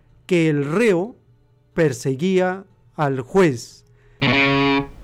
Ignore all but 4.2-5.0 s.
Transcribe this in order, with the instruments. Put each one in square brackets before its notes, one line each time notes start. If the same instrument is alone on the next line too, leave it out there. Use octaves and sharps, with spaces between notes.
[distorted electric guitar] C#3
B2
C#3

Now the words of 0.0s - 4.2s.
que el reo perseguía al juez,